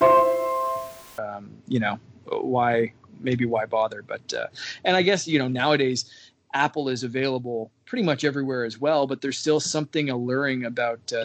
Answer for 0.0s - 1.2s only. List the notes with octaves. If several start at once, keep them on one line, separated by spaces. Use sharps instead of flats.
C5 E5 C6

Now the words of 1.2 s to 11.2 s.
Um, you know, why maybe why bother? But uh, and I guess you know nowadays Apple is available pretty much everywhere as well, but there's still something alluring about uh,